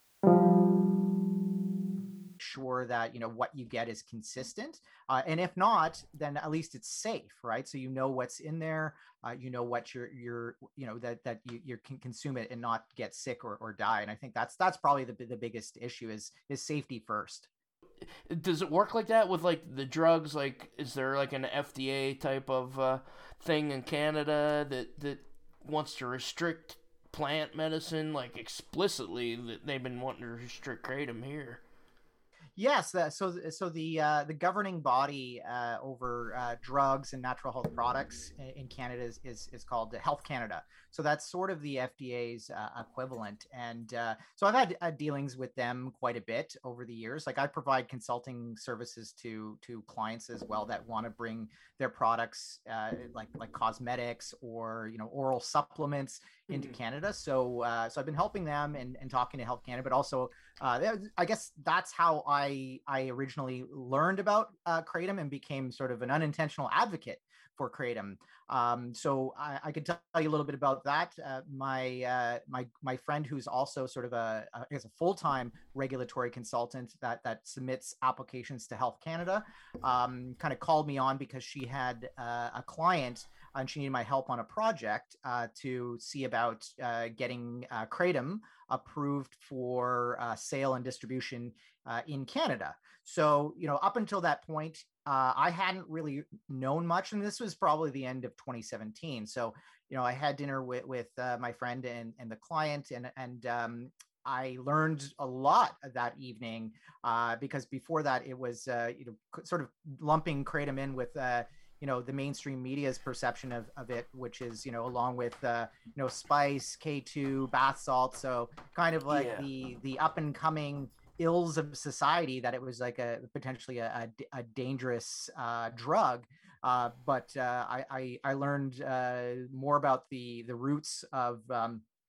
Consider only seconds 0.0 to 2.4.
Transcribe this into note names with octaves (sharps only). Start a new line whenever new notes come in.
F3 G3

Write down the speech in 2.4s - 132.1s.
sure that you know what you get is consistent. Uh, and if not, then at least it's safe, right? So you know what's in there, uh, you know what you're you're you know that that you, you can consume it and not get sick or, or die. And I think that's that's probably the the biggest issue is is safety first does it work like that with like the drugs like is there like an fda type of uh, thing in canada that that wants to restrict plant medicine like explicitly that they've been wanting to restrict kratom here. Yes, so so the uh, the governing body uh, over uh, drugs and natural health products in Canada is, is, is called Health Canada. So that's sort of the FDA's uh, equivalent. And uh, so I've had uh, dealings with them quite a bit over the years. Like I provide consulting services to to clients as well that want to bring their products like like cosmetics or you know oral supplements into mm-hmm. Canada. So so I've been helping them and, and talking to Health Canada, but also I guess that's how I I I originally learned about uh, kratom and became sort of an unintentional advocate for kratom. Um, so I, I, could tell you a little bit about that. Uh, my uh, my my friend, who's also sort of a I guess a full time regulatory consultant that that submits applications to Health Canada, um, kind of called me on because she had uh, a client and she needed my help on a project uh, to see about uh, getting uh, kratom approved for uh, sale and distribution uh, in Canada. So, you know, up until that point, uh, I hadn't really known much, and this was probably the end of 2017. So, you know, I had dinner with with my friend and and the client, and and um, I learned a lot that evening uh, because before that it was uh, you know sort of lumping kratom in with uh, you know the mainstream media's perception of, of it, which is you know along with uh, you know spice, K two, bath salt, so kind of like yeah. the the up and coming ills of society that it was like a potentially a, a, a dangerous uh, drug. Uh, but uh, I, I, I learned uh, more about the the roots of um,